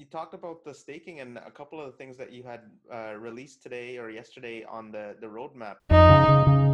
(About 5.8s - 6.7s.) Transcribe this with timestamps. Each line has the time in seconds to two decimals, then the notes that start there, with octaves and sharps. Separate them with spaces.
5.91 F2 D#4
6.10 C#3
6.29 C#3
6.47 C#3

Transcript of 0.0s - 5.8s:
You talked about the staking and a couple of the things that you had uh, released today or yesterday on the the roadmap.